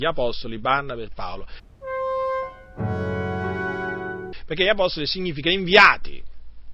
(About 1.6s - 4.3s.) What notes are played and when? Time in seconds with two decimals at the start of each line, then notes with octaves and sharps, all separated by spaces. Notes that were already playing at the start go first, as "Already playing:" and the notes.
1.83 C5
2.42 F#5
2.77 C#2 F#2 A2 C#4 E4 F#5
3.13 C6
3.44 F#4 G4 C#6